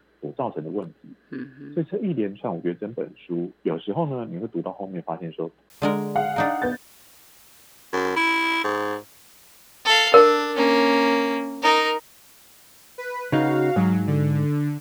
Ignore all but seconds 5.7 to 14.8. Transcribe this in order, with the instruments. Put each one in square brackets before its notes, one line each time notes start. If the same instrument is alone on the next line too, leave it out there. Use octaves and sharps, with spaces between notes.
[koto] D3 G#3 A#4
[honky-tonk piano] G#4 F5 F#5
[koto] D4 D#4 A#4
[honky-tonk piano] B3 G6 A6
[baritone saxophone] F#2
E4
G#2
[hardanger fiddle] A4 F5
[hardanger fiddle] D4 [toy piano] A#4
[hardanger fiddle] A#3 C#4
D#4 A#4
[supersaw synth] B4
[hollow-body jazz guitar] C#3 D#4 [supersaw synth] F#4 F5
[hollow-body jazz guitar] G#2 [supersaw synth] F#3
[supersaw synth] D3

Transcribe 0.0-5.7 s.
所造成的问题。嗯，所以这一连串，我觉得整本书有时候呢，你会读到后面发现说，